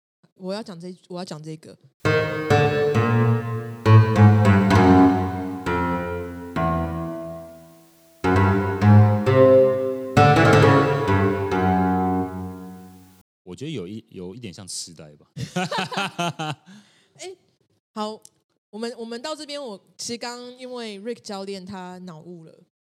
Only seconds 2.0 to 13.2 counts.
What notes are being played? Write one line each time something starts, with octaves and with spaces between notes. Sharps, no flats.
D#3
D3
A#2
A2
G#2
G2
G2
F#2
F2
E2
F#2
G2
G#2
C3
D3
E3
D#3
D3
C#3
G2
F#2